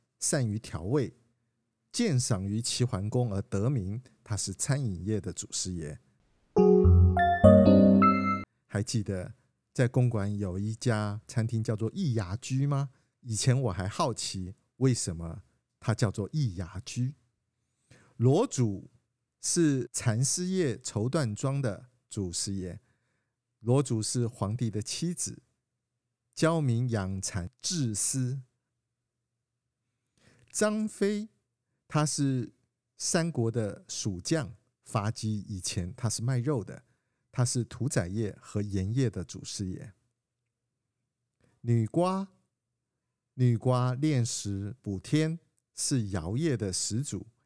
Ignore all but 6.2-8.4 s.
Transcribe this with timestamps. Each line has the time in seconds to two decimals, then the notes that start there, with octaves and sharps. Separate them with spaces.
6.56 F#3 F#4 G#4
6.84 F2
7.17 F5 A6
7.44 G2 A#3 C#5 D#5
7.65 G3 C4 D4 D#4
8.02 E6 C7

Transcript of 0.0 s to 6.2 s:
善于调味。鉴赏于齐桓公而得名，他是餐饮业的祖师爷。